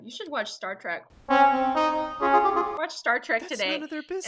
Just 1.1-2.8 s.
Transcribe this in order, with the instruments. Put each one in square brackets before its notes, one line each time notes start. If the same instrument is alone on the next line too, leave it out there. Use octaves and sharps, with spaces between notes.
[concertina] C4 [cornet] C#4
[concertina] C4
[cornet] D#4
[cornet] C#4 [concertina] F4 G#4
[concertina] F4 G#4
G4
F4 G#4